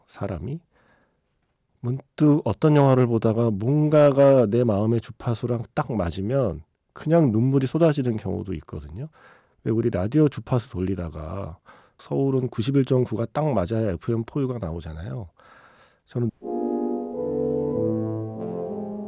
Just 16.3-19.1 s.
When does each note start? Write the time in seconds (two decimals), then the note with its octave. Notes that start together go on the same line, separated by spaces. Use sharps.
16.43 G3 A#3 B3 D4 F4 G#4
17.14 E2 D3 B3 A4 B4
17.73 A2
18.36 F2 C3
18.68 G3 G#3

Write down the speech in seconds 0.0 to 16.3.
사람이 문득 어떤 영화를 보다가 뭔가가 내 마음의 주파수랑 딱 맞으면 그냥 눈물이 쏟아지는 경우도 있거든요. 왜 우리 라디오 주파수 돌리다가 서울은 91.9가 딱 맞아야 FM4U가 나오잖아요. 저는